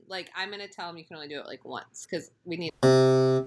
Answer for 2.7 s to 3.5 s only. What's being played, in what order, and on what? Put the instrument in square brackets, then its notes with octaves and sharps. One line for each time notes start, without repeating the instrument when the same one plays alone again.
[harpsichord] C3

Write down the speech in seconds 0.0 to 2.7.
Like, I'm gonna tell him you can only do it like once because we need.